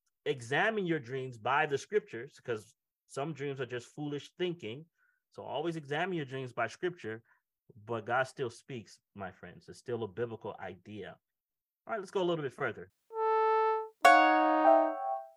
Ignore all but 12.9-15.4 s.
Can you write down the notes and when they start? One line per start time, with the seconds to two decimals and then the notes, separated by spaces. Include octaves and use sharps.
13.13 A4
14.05 D#4 C#5 F5 F#5
14.65 E5 G5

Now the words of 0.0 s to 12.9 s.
examine your dreams by the scriptures because some dreams are just foolish thinking. So always examine your dreams by scripture but God still speaks, my friends. It's still a biblical idea. All right, let's go a little bit further.